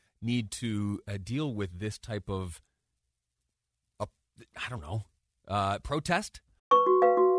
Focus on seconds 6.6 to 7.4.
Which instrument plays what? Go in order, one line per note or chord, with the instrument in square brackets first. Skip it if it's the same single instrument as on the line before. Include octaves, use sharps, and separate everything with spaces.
[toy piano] B4 C#6
F#4
B4 F5
F#4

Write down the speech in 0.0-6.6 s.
need to uh, deal with this type of, uh, I don't know, uh, protest